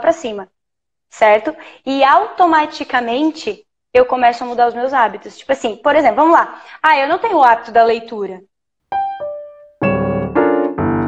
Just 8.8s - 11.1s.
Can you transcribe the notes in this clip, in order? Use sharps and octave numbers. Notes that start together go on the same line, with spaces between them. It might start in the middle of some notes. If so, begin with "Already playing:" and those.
G5
D5
D1 G3 C#5 E7
C#4 D4 F4 A4 A#4 C#5
G1 E3